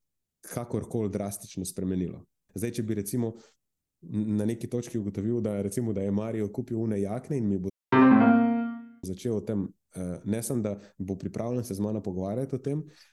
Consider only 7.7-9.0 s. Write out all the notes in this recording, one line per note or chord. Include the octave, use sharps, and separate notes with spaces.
C3
C4
A2
A#3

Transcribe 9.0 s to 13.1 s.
začel o tem, uh, ne samo da bo pripravljen se z mano pogovarjati o tem,